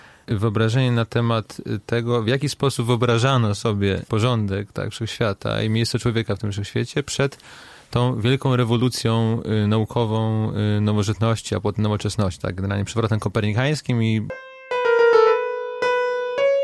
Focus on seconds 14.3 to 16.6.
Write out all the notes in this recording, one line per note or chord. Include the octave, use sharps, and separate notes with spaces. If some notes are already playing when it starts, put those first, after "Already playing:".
Already playing: C5
B4
A#4
A#4
A4
B4
B4
C#5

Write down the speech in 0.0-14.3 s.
wyobrażenie na temat tego, w jaki sposób wyobrażano sobie porządek tak, wszechświata i miejsce człowieka w tym wszechświecie przed tą wielką rewolucją y, naukową y, nowożytności, a potem nowoczesności, tak, generalnie przewrotem kopernikańskim i